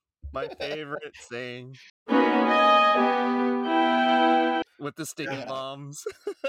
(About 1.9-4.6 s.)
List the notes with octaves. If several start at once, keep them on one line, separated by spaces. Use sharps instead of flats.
A#3 B3 C#4 D#4 F#4
D#5 G#5
B3 G4
B3 E4 G5